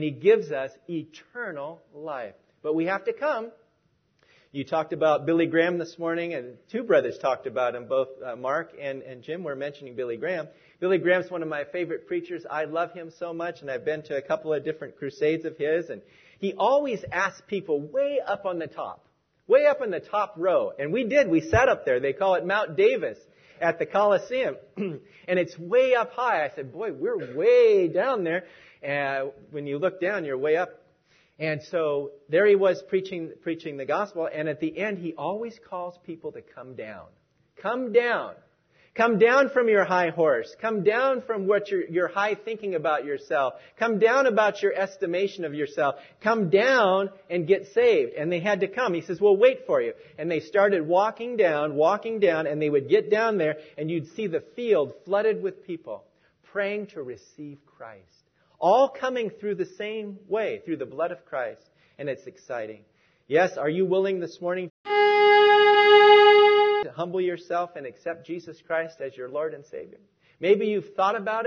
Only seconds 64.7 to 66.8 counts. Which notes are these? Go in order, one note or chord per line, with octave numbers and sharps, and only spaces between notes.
G#4
G#4